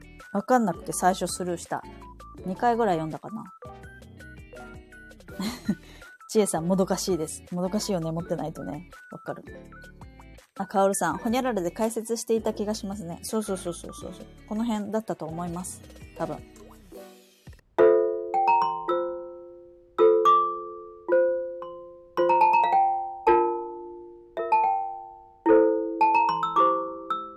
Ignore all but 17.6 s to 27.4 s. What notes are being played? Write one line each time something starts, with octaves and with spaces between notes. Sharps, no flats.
F4 A4 C5 E5
G5
A#5
C6
F4 C5 E6
F4 A4 C5 E6
D6
F4 C5
C6
F4 C5 C6
A#5
A5
A#5
F5
G5
D4 F4 A#4 A5
F4 A#4 E5
A5
G5
E4 A4 C5
A5
A#5
C6
E6
E4 G4 C5 D6
E6